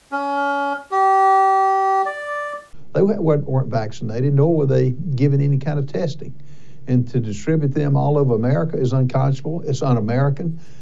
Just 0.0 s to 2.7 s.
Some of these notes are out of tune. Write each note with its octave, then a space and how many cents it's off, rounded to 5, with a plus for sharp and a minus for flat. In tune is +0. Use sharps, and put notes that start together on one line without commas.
C#4 +25
G4 -25
D5 +0